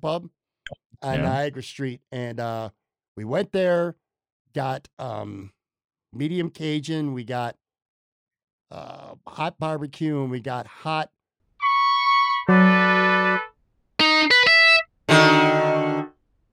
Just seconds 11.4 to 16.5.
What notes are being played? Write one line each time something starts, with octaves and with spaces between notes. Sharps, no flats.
B5 C#6
F#3 A4 B4 D5
D#4
B4
E5
D3 D#3 F#4